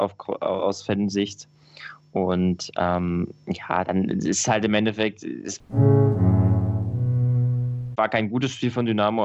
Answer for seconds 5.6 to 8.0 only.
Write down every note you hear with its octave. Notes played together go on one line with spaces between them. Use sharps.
A2 C#3
F#2 A2
B2